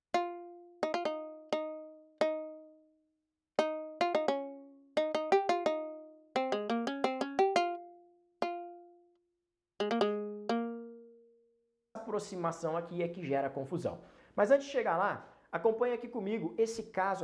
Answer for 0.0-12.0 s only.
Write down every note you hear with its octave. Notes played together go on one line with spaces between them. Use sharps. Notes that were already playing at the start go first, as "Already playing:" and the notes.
F4
D#4
F4
D#4
D#4
D#4
D#4
F4
D#4
C#4
D#4
D#4
G4
F4
D#4
C4
G#3
A#3
C#4
C4
C#4
G4
F4
F4
G#3
A#3
G#3
A#3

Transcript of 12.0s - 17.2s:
aproximação aqui é que gera confusão. Mas antes de chegar lá, Acompanhe aqui comigo esse caso